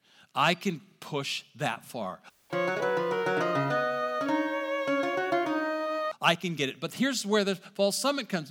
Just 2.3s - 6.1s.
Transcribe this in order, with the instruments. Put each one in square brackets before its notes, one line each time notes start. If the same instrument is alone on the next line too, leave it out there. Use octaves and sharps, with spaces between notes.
[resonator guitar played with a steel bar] F3 [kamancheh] C#5
[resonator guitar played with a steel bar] F#3
G#3
[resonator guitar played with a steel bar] F#3 [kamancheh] B4
[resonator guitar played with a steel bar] F3
[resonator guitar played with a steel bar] F#3 [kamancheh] A#4
[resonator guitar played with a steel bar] F#3
D#3
[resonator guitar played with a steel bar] F3 [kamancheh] D#5
[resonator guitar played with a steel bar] C#3
[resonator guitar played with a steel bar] B3 [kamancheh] D#5
[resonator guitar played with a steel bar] C#4
[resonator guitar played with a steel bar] D#4 [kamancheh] C#5
[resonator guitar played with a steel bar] C#4
F4
F#4
F4
[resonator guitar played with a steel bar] D#4 [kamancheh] D#5